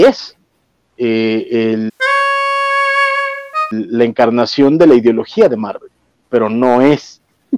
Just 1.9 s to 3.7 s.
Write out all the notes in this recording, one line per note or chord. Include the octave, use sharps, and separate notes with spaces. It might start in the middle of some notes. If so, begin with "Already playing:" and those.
C5
C#5
D#5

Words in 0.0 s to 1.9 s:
es eh,